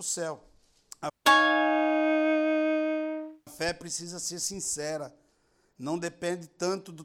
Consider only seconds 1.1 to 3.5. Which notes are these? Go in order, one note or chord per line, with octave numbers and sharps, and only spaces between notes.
D#4 C#5 F5 G#5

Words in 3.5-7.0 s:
fé precisa ser sincera. Não depende tanto do